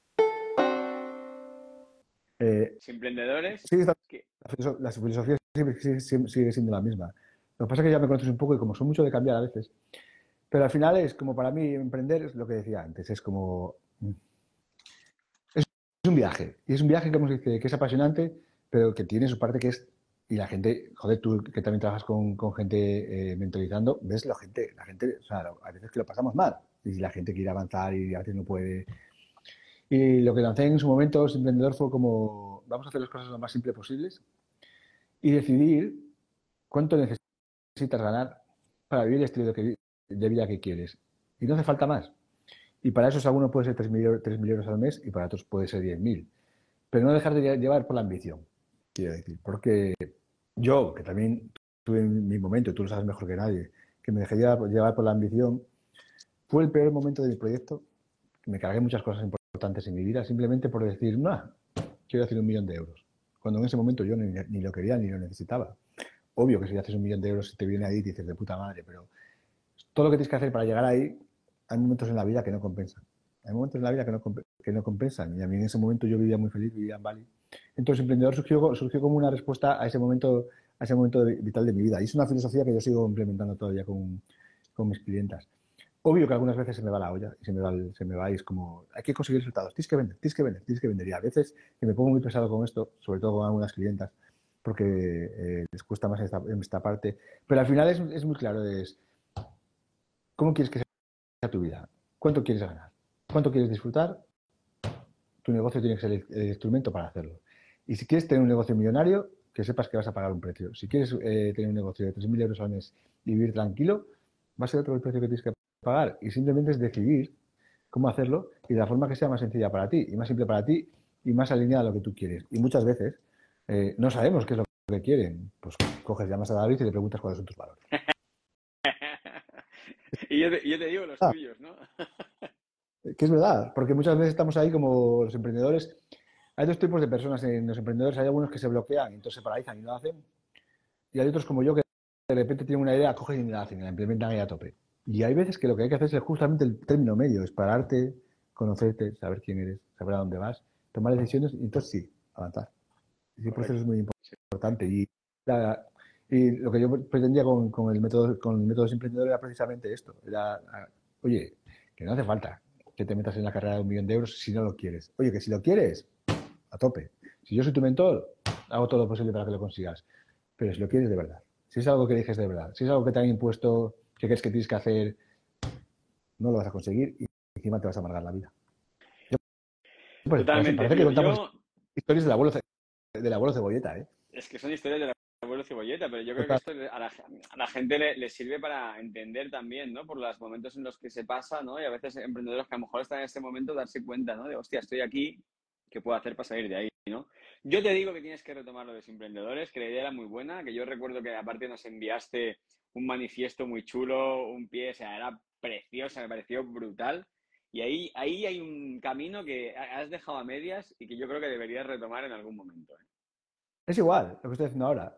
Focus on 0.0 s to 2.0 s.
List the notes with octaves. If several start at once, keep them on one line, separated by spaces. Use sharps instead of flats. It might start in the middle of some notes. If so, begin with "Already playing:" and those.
A4
C4 D4 F#4